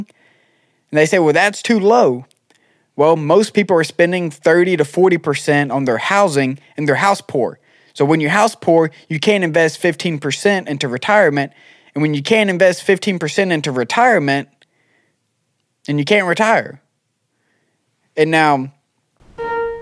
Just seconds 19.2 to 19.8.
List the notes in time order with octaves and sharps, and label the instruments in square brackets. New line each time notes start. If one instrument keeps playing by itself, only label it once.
[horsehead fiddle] A#4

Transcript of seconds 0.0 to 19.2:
And they say, well, that's too low. Well, most people are spending 30 to 40% on their housing and they're house poor. So when you're house poor, you can't invest 15% into retirement. And when you can't invest 15% into retirement, and you can't retire. And now,